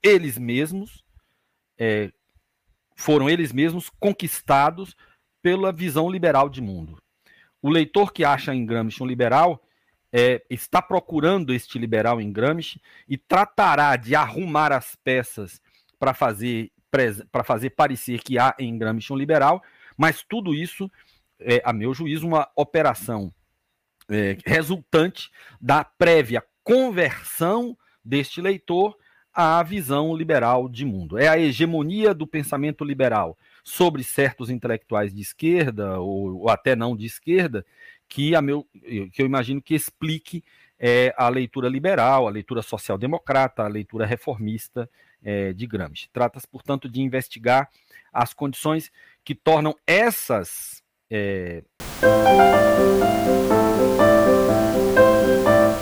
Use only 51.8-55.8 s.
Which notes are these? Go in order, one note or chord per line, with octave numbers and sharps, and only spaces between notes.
A2 C5
G3 C4 G5
F5
A2 D5
G3 C4
A2 F5
G3 C4
A2 A4
G3 C4
A2 D5
G3 C4
A2
G3 C4
A2 C5
G3 C4
A2 D5